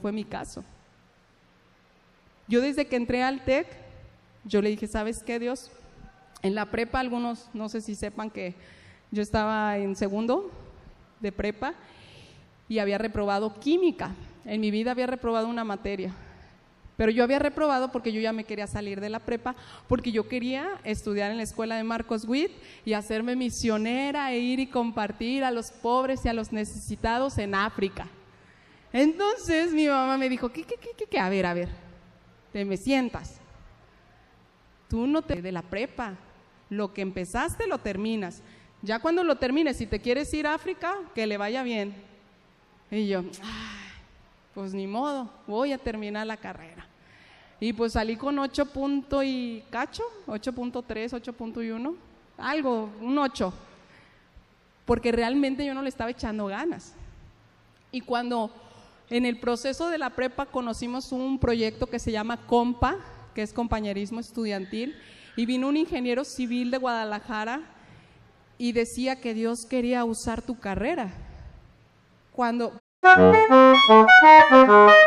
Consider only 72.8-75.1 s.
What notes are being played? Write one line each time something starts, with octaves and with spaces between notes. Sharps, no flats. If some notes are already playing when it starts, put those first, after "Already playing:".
F#4
F#2
A4
C4
C#6
A3
F#5
D#4
D5
C4
G#3
D#5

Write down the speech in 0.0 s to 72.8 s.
fue mi caso. Yo desde que entré al TEC, yo le dije, ¿sabes qué, Dios? En la prepa, algunos, no sé si sepan que yo estaba en segundo de prepa y había reprobado química. En mi vida había reprobado una materia. Pero yo había reprobado porque yo ya me quería salir de la prepa, porque yo quería estudiar en la escuela de Marcos Witt y hacerme misionera e ir y compartir a los pobres y a los necesitados en África. Entonces mi mamá me dijo, ¿qué, qué, qué, qué? A ver, a ver, te me sientas. tú no te de la prepa, lo que empezaste lo terminas. Ya cuando lo termines, si te quieres ir a África, que le vaya bien. Y yo, pues ni modo, voy a terminar la carrera. Y pues salí con 8 puntos y cacho, 8.3, 8.1, algo, un 8. Porque realmente yo no le estaba echando ganas. Y cuando en el proceso de la prepa conocimos un proyecto que se llama COMPA, que es compañerismo estudiantil, y vino un ingeniero civil de Guadalajara y decía que Dios quería usar tu carrera. Cuando,